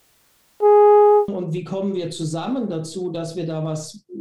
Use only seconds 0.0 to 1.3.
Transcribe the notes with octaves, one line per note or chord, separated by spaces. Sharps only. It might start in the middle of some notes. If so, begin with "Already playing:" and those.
G#4